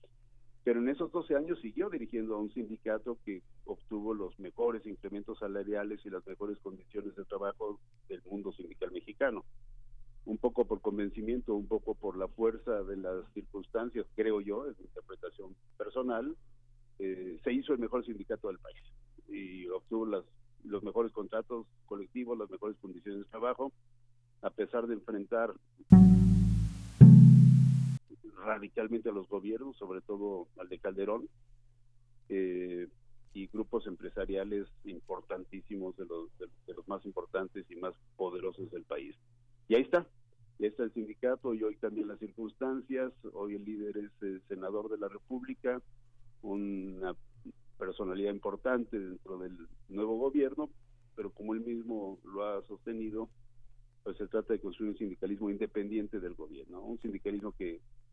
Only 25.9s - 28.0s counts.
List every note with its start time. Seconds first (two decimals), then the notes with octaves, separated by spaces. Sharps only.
25.92 A1 F#3
27.01 C3 E3 F#3 A3